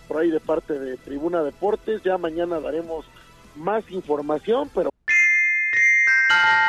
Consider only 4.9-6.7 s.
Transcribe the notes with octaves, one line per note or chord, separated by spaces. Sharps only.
A6 C7 D#7
A#6 C7
G6
A5 F6 G6 F#7
A5 A#6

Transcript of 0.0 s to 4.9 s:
por ahí de parte de Tribuna Deportes, ya mañana daremos más información, pero